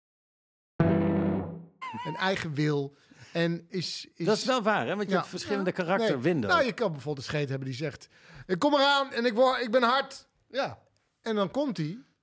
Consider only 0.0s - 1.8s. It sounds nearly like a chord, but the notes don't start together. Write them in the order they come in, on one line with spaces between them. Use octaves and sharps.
E3 F#2 G3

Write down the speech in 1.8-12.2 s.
een eigen wil. En is, is, Dat is wel waar, hè? Want je Ja. hebt verschillende Ja. karakter Nee, window. Nou, je kan bijvoorbeeld een scheet hebben die zegt... Ik kom eraan en ik, word, ik ben hard. ja. En dan komt hij.